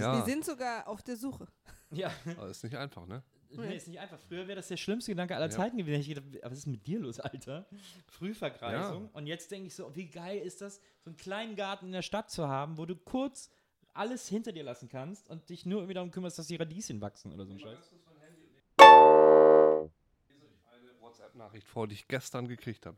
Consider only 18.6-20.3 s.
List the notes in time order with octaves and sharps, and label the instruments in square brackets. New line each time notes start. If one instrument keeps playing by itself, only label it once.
[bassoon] D#2 [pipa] C#5 A5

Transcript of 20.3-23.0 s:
WhatsApp-Nachricht vor, die ich gestern gekriegt habe.